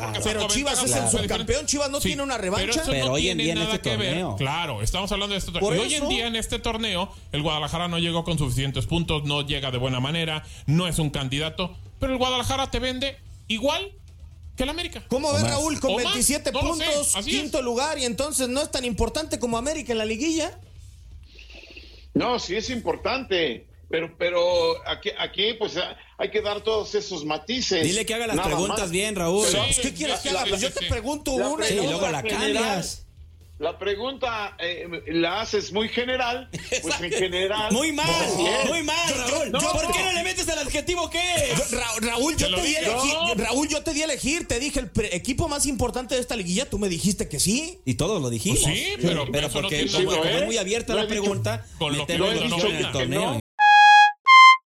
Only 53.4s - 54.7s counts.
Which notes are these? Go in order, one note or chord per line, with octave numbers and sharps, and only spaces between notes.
G#5
C6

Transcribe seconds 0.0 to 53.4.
claro. Pero Chivas es el subcampeón. Chivas no tiene una revancha. Pero eso Pero no hoy en tiene día en nada este que ver. torneo. Claro, estamos hablando de este torneo. Y hoy en día en este torneo, el Guadalajara no llegó con suficientes puntos, no llega de buena manera, no es un candidato. Pero el Guadalajara te vende igual que el América. ¿Cómo ves, Raúl, con O más, 27 no lo sé, puntos, es. quinto lugar, y entonces no es tan importante como América en la liguilla? No, sí es importante, pero pero aquí, aquí pues ah, hay que dar todos esos matices. Dile que haga las Nada preguntas más. bien, Raúl. Sí, Pues, ¿Qué quieres que sí, haga? sí, Pues yo sí, te pregunto La una y luego la general, cambias. La pregunta eh, la haces muy general, pues en general. Muy mal, es. muy mal, Raúl. No, ¿Por no. qué no le metes el adjetivo qué es? Ra- Raúl, yo Te lo te, di elegir, No. Raúl, yo te di a elegir, te dije el equipo más importante de esta liguilla, tú me dijiste que sí. Y todos lo dijimos. Pues sí, pero- pero eso no porque tiene como, como es muy abierta No la he pregunta, con lo que no, no, bicho no, en el no, torneo no.